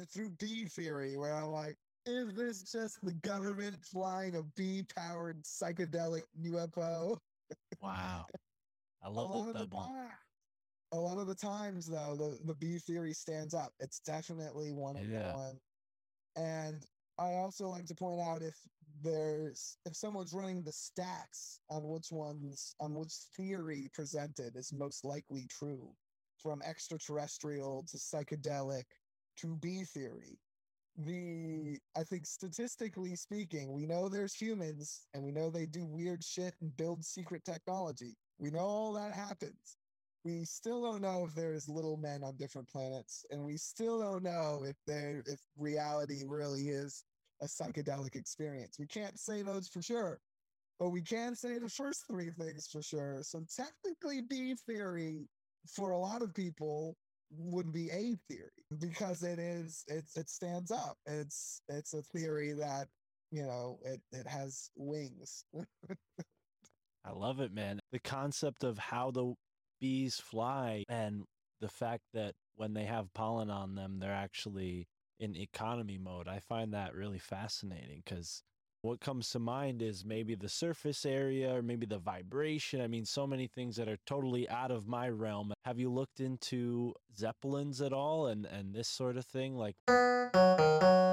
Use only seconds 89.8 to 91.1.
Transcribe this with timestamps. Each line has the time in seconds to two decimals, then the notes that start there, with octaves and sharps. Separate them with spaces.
89.88 B3
90.34 F#3
90.58 D#3
90.81 F#3